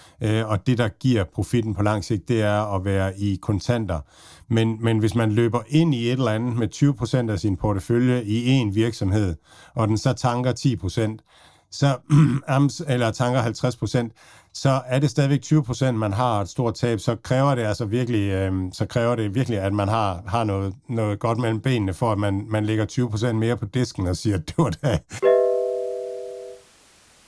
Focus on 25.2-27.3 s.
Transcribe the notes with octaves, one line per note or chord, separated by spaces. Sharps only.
G4 B4 D#5 E5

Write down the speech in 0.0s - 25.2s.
øh, og det, der giver profitten på lang sigt, det er at være i kontanter. Men, men hvis man løber ind i et eller andet med 20% af sin portefølje i en virksomhed, og den så tanker 10%, så, eller tanker 50 procent, så er det stadigvæk 20 procent, man har et stort tab, så kræver det altså virkelig, øh, så kræver det virkelig, at man har, har noget, noget godt mellem benene, for at man, man lægger 20 procent mere på disken og siger, at det var da